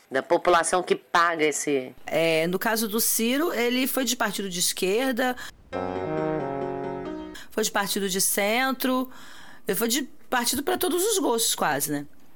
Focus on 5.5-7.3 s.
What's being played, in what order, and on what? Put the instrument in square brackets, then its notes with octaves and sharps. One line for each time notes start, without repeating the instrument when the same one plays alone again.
[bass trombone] F#2 [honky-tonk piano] C4
[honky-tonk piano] F#3
[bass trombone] D#3
[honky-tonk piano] F#3
[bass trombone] C#3 [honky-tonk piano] F#3
[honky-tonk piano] F#3
F#3
D#4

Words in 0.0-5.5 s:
Da população que paga esse. É, no caso do Ciro, ele foi de partido de esquerda,